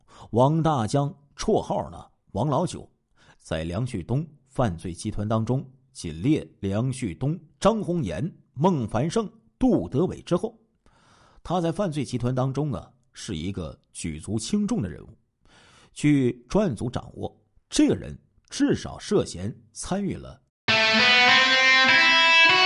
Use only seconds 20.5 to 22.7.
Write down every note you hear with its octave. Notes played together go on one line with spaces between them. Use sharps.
A3
B3
C4
E4
F#4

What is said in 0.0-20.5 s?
王大江绰号呢王老九，在梁旭东犯罪集团当中仅列梁旭东、张红岩、孟凡胜、杜德伟之后。他在犯罪集团当中啊是一个举足轻重的人物。据专案组掌握，这个人至少涉嫌参与了。